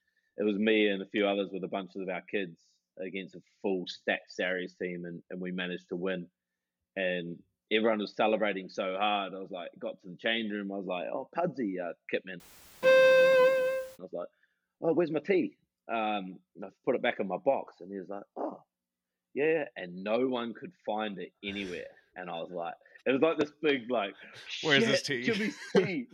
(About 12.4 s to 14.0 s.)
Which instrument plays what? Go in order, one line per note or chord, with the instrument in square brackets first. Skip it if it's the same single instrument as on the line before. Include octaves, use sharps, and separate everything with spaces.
[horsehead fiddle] C5